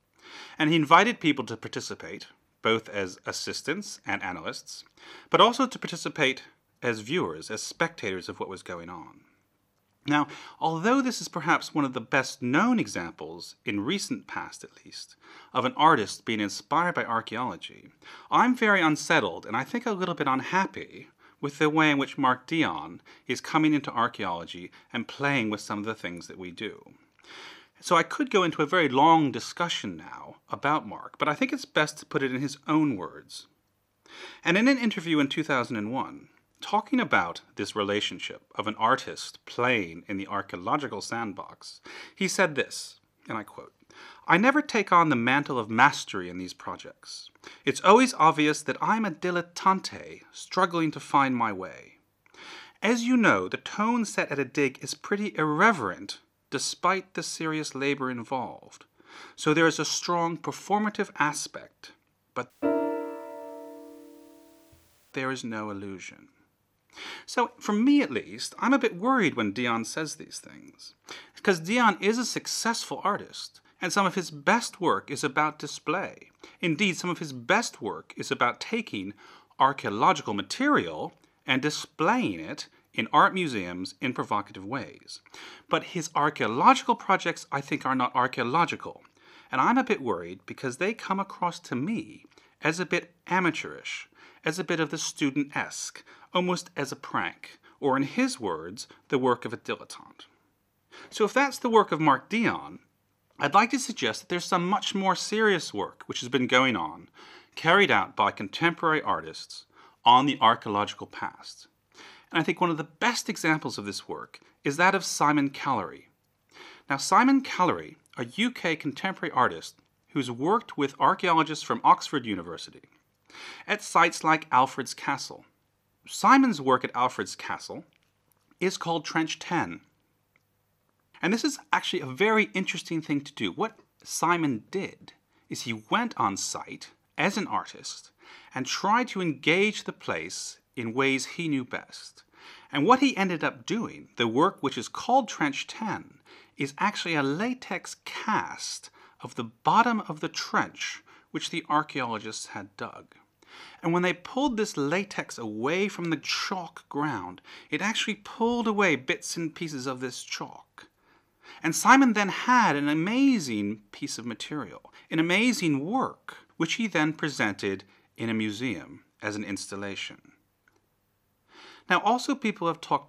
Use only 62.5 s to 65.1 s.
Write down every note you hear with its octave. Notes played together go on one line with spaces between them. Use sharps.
D4 E4 A#4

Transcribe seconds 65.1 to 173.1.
there is no illusion. So, for me at least, I'm a bit worried when Dion says these things. Because Dion is a successful artist, and some of his best work is about display. Indeed, some of his best work is about taking archaeological material and displaying it in art museums in provocative ways. But his archaeological projects, I think, are not archaeological. And I'm a bit worried because they come across to me as a bit amateurish, as a bit of the student esque, almost as a prank, or in his words, the work of a dilettante. So if that's the work of Mark Dion, I'd like to suggest that there's some much more serious work which has been going on, carried out by contemporary artists on the archaeological past. And I think one of the best examples of this work is that of Simon Callery. Now, Simon Callery, a UK contemporary artist who's worked with archaeologists from Oxford University at sites like Alfred's Castle, Simon's work at Alfred's Castle is called Trench 10. And this is actually a very interesting thing to do. What Simon did is he went on site as an artist and tried to engage the place in ways he knew best. And what he ended up doing, the work which is called Trench 10, is actually a latex cast of the bottom of the trench which the archaeologists had dug. And when they pulled this latex away from the chalk ground, it actually pulled away bits and pieces of this chalk. And Simon then had an amazing piece of material, an amazing work, which he then presented in a museum as an installation. Now, also, people have talked